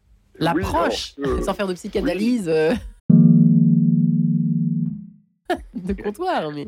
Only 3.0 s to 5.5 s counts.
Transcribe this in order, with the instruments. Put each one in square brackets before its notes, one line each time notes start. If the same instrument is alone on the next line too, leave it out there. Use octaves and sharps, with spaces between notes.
[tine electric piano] D#3 F3 G#3 A#3